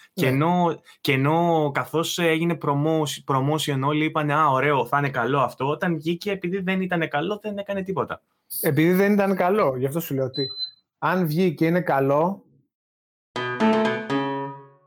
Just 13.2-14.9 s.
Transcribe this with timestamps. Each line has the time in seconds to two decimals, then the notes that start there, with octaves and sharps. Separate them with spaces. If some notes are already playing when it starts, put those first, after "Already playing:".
13.36 B2
13.60 A2 A3
13.73 A#2
13.85 B2
14.10 C#3